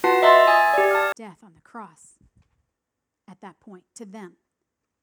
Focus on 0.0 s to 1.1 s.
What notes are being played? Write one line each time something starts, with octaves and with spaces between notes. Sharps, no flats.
F4 F#4 B4 F#5 A5 C7
D#5 E5 A#5 C6 E6 A6
G#5 D#6 A6
G4 D5
A5 F6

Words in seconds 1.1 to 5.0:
death on the cross at that point to them?